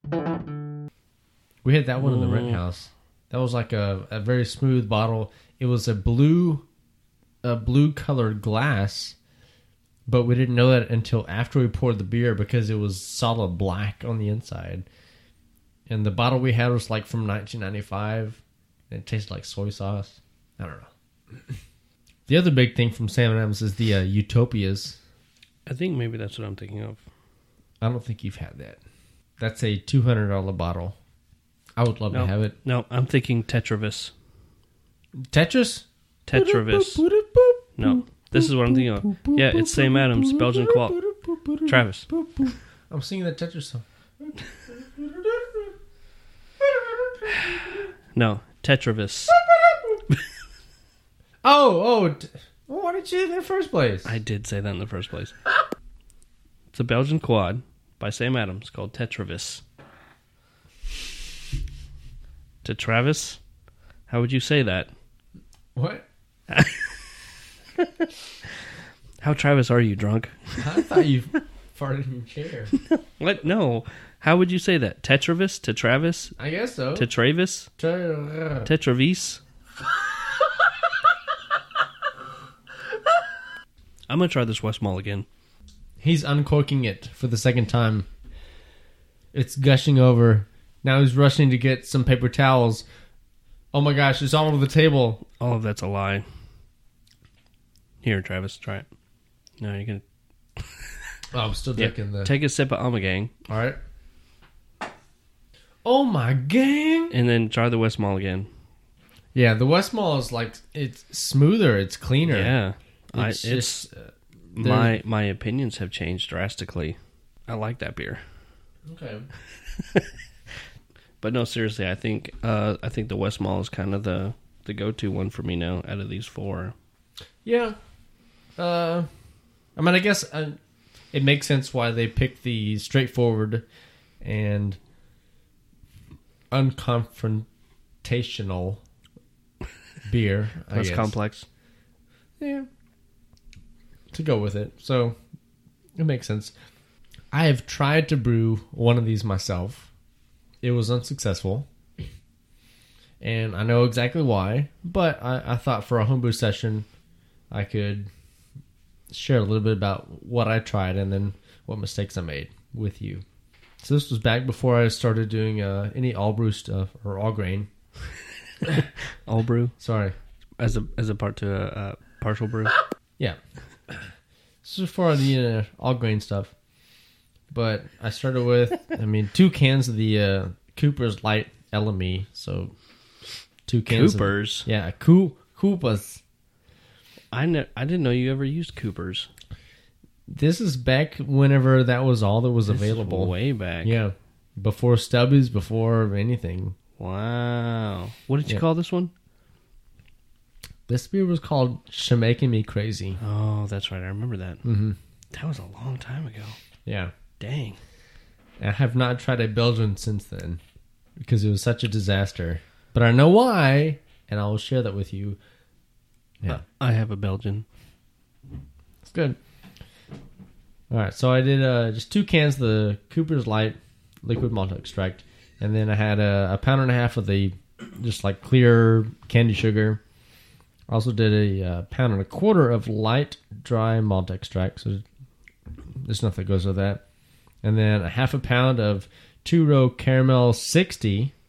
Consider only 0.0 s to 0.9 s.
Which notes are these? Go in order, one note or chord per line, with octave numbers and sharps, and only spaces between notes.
D3
E3
D3
E3
D3
E3
D3